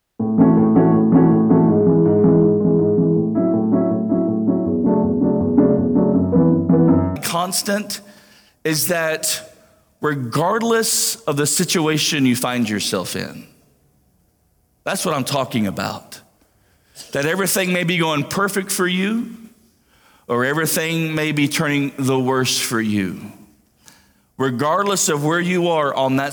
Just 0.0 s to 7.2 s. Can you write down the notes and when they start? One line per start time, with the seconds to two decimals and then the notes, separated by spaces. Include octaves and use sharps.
0.19 A2
0.38 E3 A3 C#4 F#4
0.57 A2
0.75 E3 A3 C#4 F#4
0.93 A2
1.12 E3 A3 C#4 F#4
1.30 A2
1.49 E3 A3 C#4 F#4
1.68 G#2
1.87 E3 G#3
2.05 G#2
2.24 E3 G#3
2.42 G#2
2.60 E3 G#3
2.79 G#2
2.98 E3 G#3
3.16 A2
3.35 F#3 C#4 E4
3.54 A2
3.71 F#3 C#4 E4
3.90 A2
4.09 F#3 C#4 E4
4.27 A2
4.47 F#3 C#4 E4
4.65 E2
4.84 C#3 F#3 A3 D4
5.02 E2
5.20 C#3 F#3 A3 D4
5.39 E2
5.57 C#3 F#3 A3 D4
5.76 E2
5.95 C#3 F#3 A3 D4
6.13 F#2
6.32 E3 B3
6.51 F#2
6.69 E3 B3
6.88 F#2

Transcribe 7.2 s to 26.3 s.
constant? Is that regardless of the situation you find yourself in, that's what I'm talking about. That everything may be going perfect for you, or everything may be turning the worst for you. Regardless of where you are on that